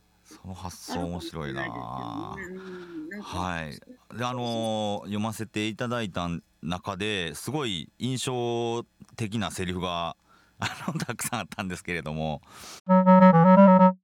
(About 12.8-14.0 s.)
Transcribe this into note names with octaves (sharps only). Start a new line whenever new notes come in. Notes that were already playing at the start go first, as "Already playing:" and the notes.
F#3
F#3
F#3
E3
F#3
G3
F#3
F#3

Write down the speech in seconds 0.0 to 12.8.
その発想面白いな。はい。で、あのー、読ませていただいた中ですごい印象的なセリフがあのたくさんあったんですけれども